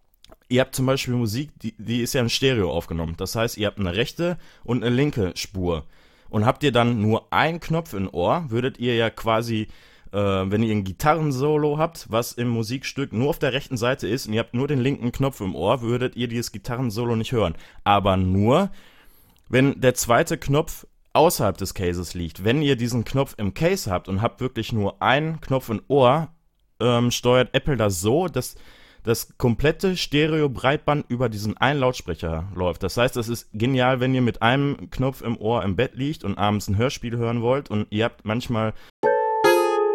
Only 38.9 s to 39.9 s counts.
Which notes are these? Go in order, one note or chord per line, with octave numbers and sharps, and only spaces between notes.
A4 B4 C#5 G6
F4 G#4 C5 A#5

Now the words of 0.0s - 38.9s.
ihr habt zum Beispiel Musik, die, die ist ja in Stereo aufgenommen. Das heißt, ihr habt eine rechte und eine linke Spur. Und habt ihr dann nur einen Knopf im Ohr, würdet ihr ja quasi, äh, wenn ihr ein Gitarrensolo habt, was im Musikstück nur auf der rechten Seite ist und ihr habt nur den linken Knopf im Ohr, würdet ihr dieses Gitarrensolo nicht hören. Aber nur, wenn der zweite Knopf außerhalb des Cases liegt. Wenn ihr diesen Knopf im Case habt und habt wirklich nur einen Knopf im Ohr, ähm, steuert Apple das so, dass das komplette Stereo-Breitband über diesen einen Lautsprecher läuft. Das heißt, das ist genial, wenn ihr mit einem Knopf im Ohr im Bett liegt und abends ein Hörspiel hören wollt und ihr habt manchmal